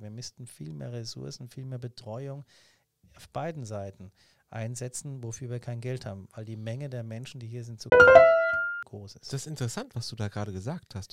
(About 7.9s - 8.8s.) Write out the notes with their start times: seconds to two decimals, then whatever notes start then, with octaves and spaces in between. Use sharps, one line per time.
7.92 B4
8.00 F6
8.07 C5
8.15 E5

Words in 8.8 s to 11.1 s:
groß ist. Das ist interessant, was du da gerade gesagt hast.